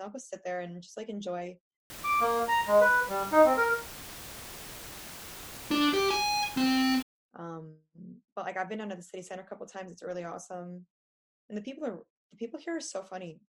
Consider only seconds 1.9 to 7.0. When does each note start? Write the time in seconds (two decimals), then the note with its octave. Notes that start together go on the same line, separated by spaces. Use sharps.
2.04 D6
2.20 A#3
2.48 A#5
2.67 G#3
2.81 B4
3.09 G3
3.32 D#4
3.45 C4
3.57 A#4
5.71 D4
5.94 G4
6.11 G#5
6.57 C4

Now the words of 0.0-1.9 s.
I'll go sit there and just like enjoy.